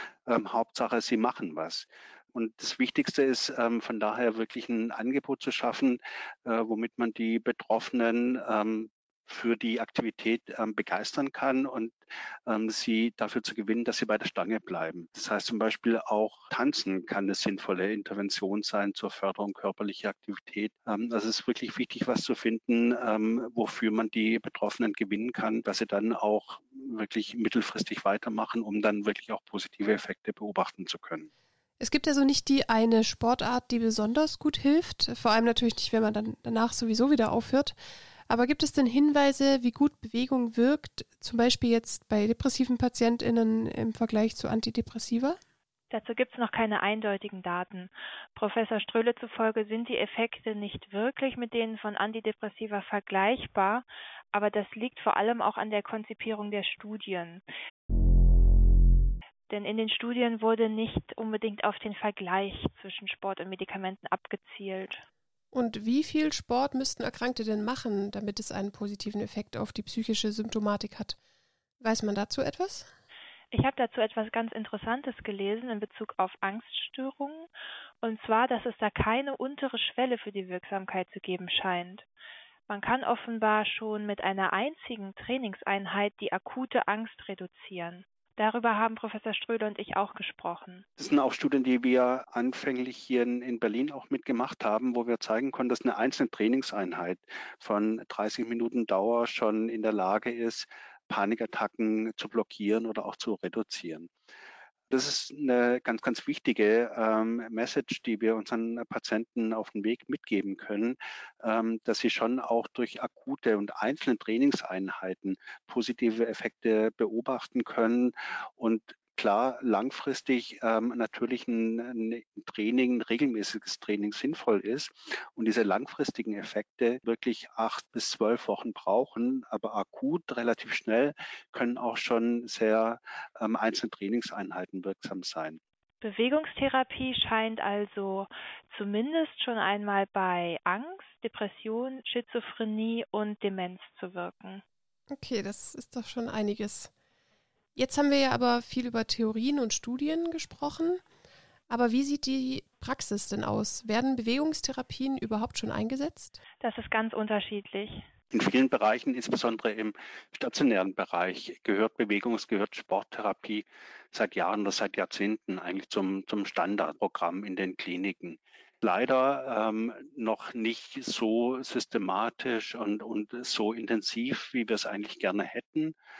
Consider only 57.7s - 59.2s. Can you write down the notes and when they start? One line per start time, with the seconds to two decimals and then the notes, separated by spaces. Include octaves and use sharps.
57.89 F1